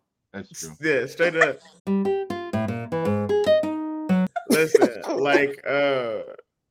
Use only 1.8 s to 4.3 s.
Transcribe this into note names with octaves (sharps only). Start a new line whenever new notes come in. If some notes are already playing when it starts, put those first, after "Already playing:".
G3
G4
F4
A2
A#2
E3
G#2
G#4
D#5
D#4
F#3